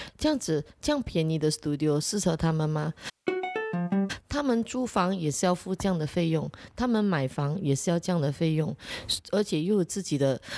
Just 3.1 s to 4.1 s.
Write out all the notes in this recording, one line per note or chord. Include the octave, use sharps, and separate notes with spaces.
F#4
F#5
A4
F3
G3